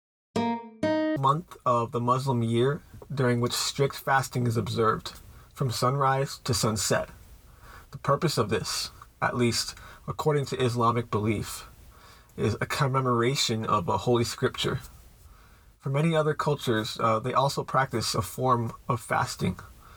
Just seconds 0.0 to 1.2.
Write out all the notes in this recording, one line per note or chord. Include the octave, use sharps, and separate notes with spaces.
A#3
D#4